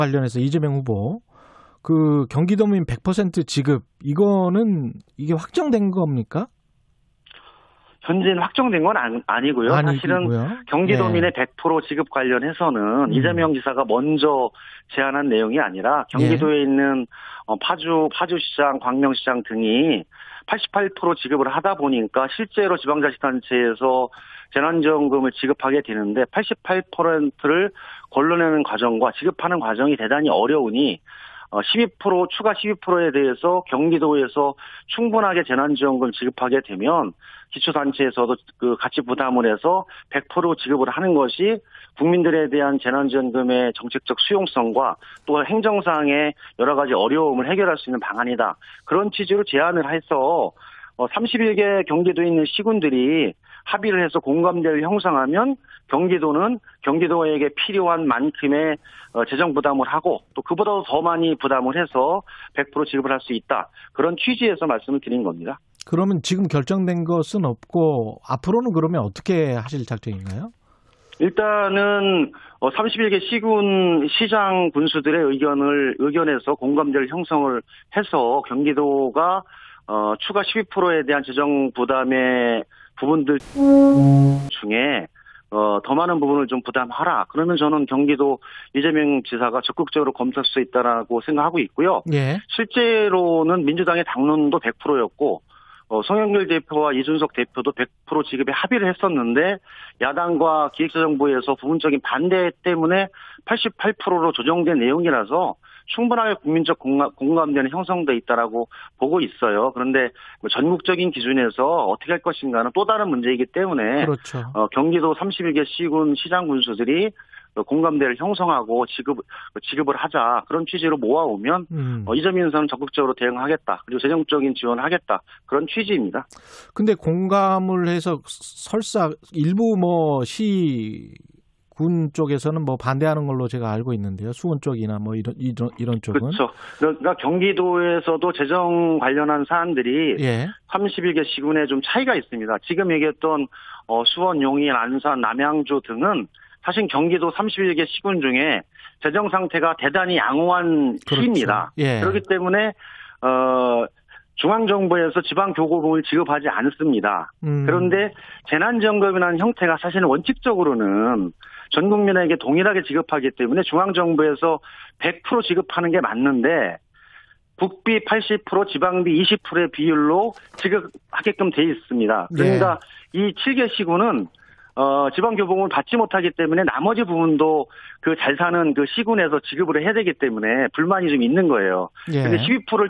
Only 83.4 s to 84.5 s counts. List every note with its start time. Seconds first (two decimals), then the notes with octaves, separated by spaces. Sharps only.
83.57 C#4
83.94 C#3